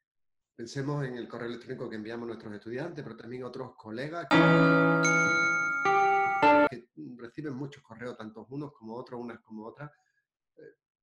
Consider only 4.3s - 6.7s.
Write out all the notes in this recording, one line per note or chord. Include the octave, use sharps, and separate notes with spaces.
E3 C#4 D#4 G#5 D#6 F6
F6 C#7
G4 C#7
D4 A4 F6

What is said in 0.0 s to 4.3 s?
Pensemos en el correo electrónico que enviamos a nuestros estudiantes, pero también a otros colegas